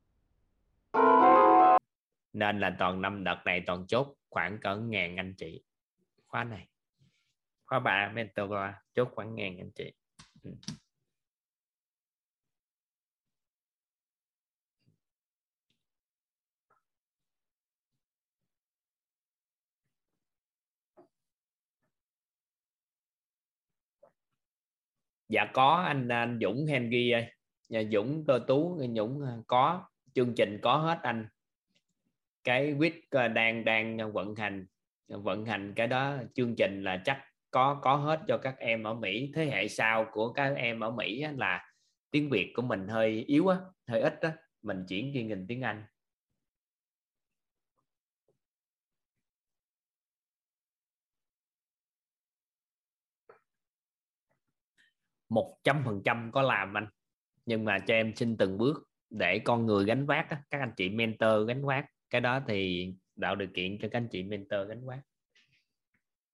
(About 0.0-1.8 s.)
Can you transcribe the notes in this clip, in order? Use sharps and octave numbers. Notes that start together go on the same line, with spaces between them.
A3 C4 A#4 B4
B4
E4 F#4 C5
G#4
E5